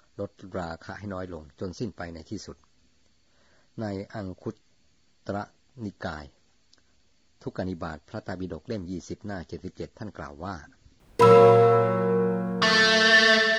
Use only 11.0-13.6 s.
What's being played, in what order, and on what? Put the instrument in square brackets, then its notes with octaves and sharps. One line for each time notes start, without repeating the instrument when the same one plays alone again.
[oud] A#2 F#3 [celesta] A#4 B5 E6
[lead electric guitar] A3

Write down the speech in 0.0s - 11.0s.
ลดราคาให้น้อยลงจนสิ้นไปในที่สุดในอังคุตระนิกายทุกกนิบาตพระตาบิดกเล่มยี่สิบหน้าเจ็ดสิบเจ็ดท่านกล่าวว่า